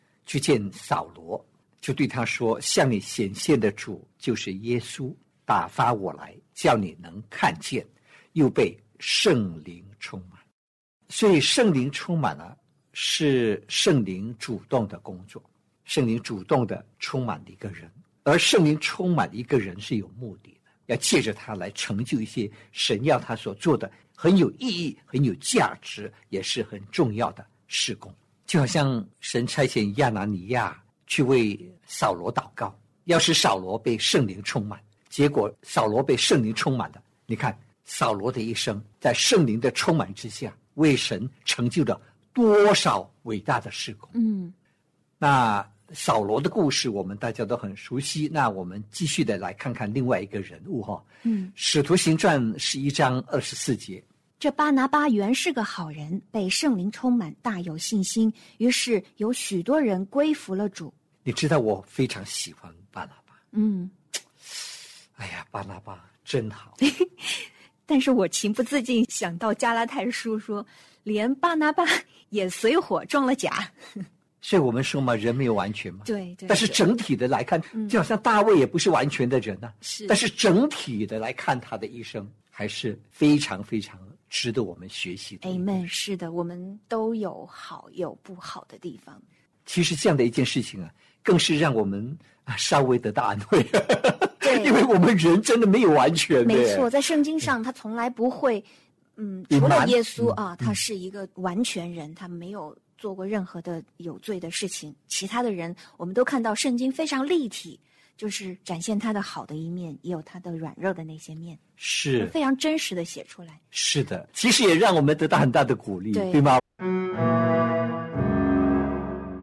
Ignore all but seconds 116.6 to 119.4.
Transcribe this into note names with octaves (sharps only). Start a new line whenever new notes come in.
F#3
A#2 E3
C#2 F#2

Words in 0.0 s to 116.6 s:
去见扫罗，就对他说：“向你显现的主就是耶稣，打发我来，叫你能看见，又被圣灵充满。”所以圣灵充满了，是圣灵主动的工作，圣灵主动的充满了一个人，而圣灵充满一个人是有目的的，要借着他来成就一些神要他所做的很有意义、很有价值，也是很重要的事工。就好像神差遣亚拿尼亚去为扫罗祷告，要使扫罗被圣灵充满，结果扫罗被圣灵充满的。你看扫罗的一生在圣灵的充满之下，为神成就了多少伟大的事工。嗯那扫罗的故事我们大家都很熟悉，那我们继续的来看看另外一个人物哈，嗯，《使徒行传》十一章二十四节。这巴拿巴原是个好人，被圣灵充满，大有信心，于是有许多人归服了主。你知道我非常喜欢巴拿巴，嗯，哎呀，巴拿巴真好。但是我情不自禁想到加拉太书说，连巴拿巴也随火中了甲。所以我们说嘛，人没有完全嘛。对对但是整体的来看，就好像大卫也不是完全的人呐、是但是整体的来看，他的一生还是非常非常值得我们学习的。Amen，是的，我们都有好有不好的地方。其实这样的一件事情啊，更是让我们啊稍微得到安慰，对 因为我们人真的没有完全。没错，在圣经上，他从来不会，嗯，除了耶稣啊，他是一个完全人，他没有做过任何的有罪的事情。其他的人，我们都看到圣经非常立体，就是展现他的好的一面，也有他的软弱的那些面，是非常真实的写出来。是的，其实也让我们得到很大的鼓励，对对吗？